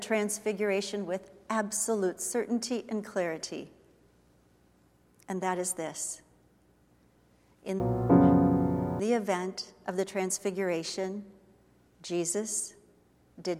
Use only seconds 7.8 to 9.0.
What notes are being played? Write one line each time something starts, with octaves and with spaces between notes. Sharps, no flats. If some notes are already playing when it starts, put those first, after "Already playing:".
Already playing: B1 A#2 F#3 B3 F4
F#2 C#3 F3 B3